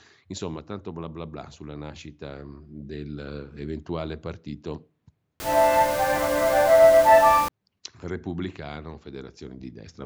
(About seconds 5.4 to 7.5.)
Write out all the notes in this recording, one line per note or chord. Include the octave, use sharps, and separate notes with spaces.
D4 C5 E5 A5
D5 G5
E5
E5
D5 G5
E5
E5
E5
E5 A5
A5 D6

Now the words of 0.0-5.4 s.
Insomma, tanto bla bla bla sulla nascita dell'eventuale partito